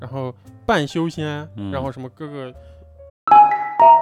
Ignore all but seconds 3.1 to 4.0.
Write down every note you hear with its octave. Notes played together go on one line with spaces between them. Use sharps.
G#5 E6
B6
E5 A#5